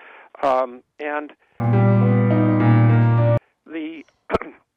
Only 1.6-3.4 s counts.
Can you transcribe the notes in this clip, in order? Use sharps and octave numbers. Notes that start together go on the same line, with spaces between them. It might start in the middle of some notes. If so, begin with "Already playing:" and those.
Already playing: A#2 G3 B3
G3
B3
D#4
A#2
A#3
D4